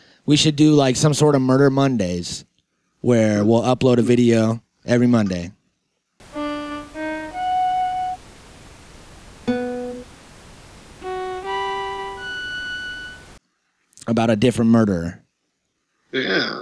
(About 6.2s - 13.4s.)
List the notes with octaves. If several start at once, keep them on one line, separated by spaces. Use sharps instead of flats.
D4
D#4
F#5
B3
F#4
G4 B5
F#6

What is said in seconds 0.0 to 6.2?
we should do like some sort of murder Mondays where we'll upload a video every Monday